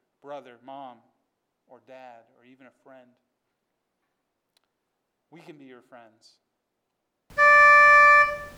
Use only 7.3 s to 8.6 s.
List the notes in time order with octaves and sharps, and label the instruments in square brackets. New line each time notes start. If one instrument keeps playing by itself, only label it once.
[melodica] D5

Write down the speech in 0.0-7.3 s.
brother, mom, or dad, or even a friend. We can be your friends.